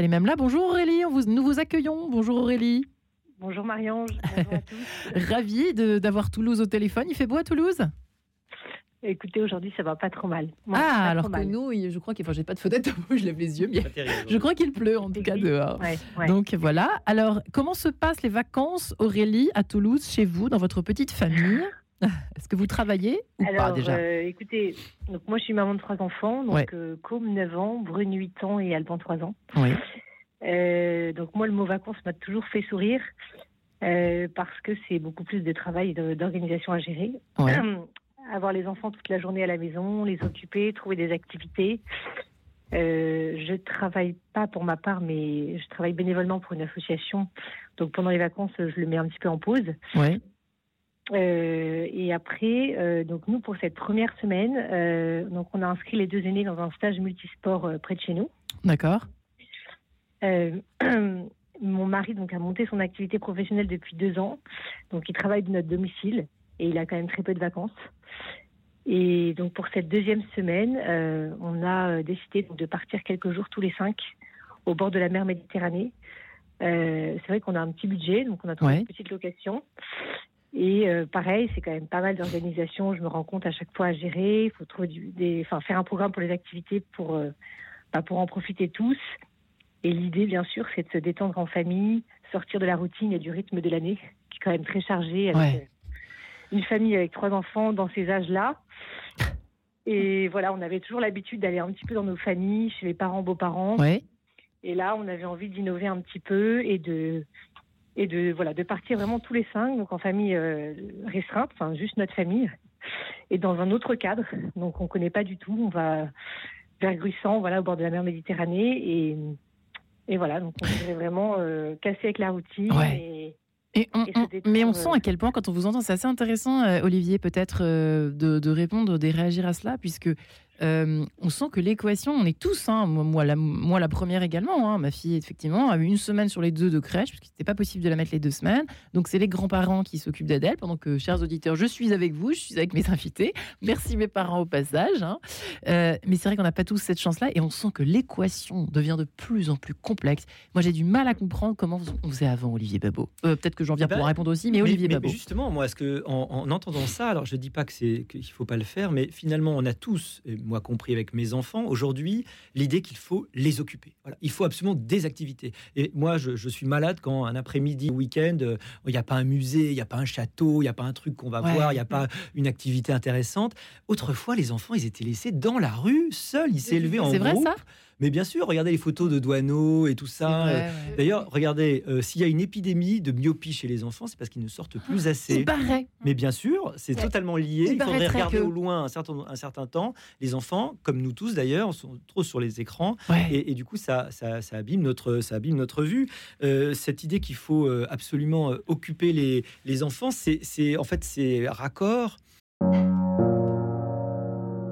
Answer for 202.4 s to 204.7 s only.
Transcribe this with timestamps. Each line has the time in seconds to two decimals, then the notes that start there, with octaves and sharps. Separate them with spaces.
202.61 F#2
203.18 A#2